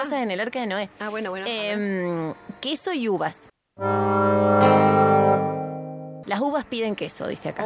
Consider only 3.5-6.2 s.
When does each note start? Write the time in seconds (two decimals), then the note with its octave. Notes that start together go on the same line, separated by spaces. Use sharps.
3.79 G#2 G3
4.61 D#3 C4 A4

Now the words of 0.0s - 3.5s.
cosas en el arca de Noé. Ah, bueno, bueno. Em, queso y uvas.